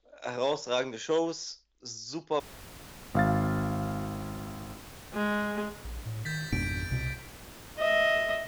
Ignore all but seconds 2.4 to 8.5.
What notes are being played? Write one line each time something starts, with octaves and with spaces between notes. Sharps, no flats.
G#1 F5 A6
G#3
A#1
A2
D#3 G6 A6 B6
G#1 F2 B2 D4 D7
C2 B2
D#5 E5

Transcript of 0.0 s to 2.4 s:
herausragende Shows, super